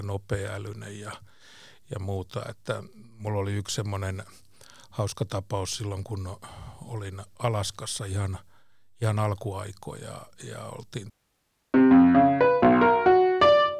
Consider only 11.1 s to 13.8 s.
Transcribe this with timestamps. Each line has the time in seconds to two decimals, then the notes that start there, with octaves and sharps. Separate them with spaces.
11.74 C3
11.91 F2
12.15 C#3
12.41 B4
12.62 B1
12.81 A#4
13.06 F#4
13.41 D5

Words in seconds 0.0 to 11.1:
ja nopeaälyinen ja, ja muuta. Että mulla oli yksi semmoinen hauska tapaus silloin, kun olin Alaskassa ihan, ihan alkuaikoja ja oltiin